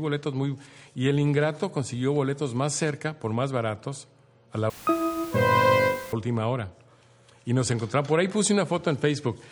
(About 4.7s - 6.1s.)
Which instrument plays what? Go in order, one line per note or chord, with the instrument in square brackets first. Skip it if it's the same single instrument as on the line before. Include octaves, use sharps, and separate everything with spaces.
[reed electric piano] E4 D#6
[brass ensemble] G1 B4 C5 [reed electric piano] G2 A#2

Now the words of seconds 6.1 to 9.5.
última hora. Y nos encontramos, por ahí puse una foto en Facebook,